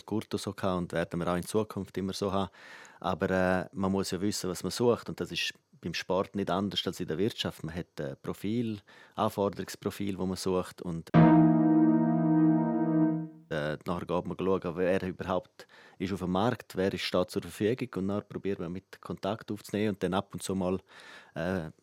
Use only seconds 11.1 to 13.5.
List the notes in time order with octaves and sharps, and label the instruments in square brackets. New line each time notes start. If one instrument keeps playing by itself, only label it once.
[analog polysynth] E3 A#3 D#4